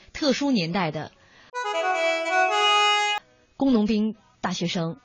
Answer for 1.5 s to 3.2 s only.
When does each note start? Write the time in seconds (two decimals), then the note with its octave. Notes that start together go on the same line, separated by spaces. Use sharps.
1.54 B4
1.64 G#4
1.74 E4
1.82 F#4
1.92 E4
2.24 E4
2.30 F#4
2.49 G#4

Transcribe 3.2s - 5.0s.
工农兵大学生。